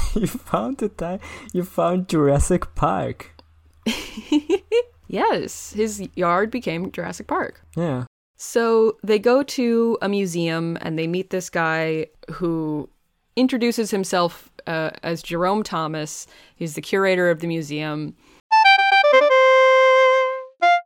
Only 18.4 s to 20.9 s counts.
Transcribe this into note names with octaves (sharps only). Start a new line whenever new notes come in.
A5
G5
G5
G5
D5
C5
D5
C5
F5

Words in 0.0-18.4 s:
you found it di- you found jurassic park Yes, his yard became Jurassic Park. yeah So they go to a museum and they meet this guy who introduces himself uh, as Jerome Thomas. He's the curator of the museum.